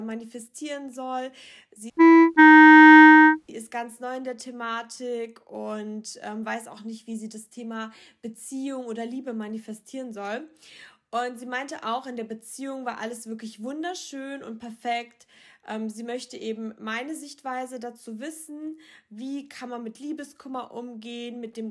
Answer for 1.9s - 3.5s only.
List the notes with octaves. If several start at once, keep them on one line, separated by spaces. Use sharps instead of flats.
E4
D#4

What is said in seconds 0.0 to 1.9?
manifestieren soll. Sie